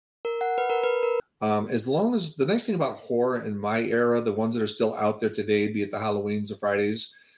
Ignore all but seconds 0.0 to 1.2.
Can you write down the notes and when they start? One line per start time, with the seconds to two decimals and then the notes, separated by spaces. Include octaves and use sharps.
0.25 A#4
0.41 F#5
0.58 B4
0.70 A#4
0.83 B4
1.03 A#4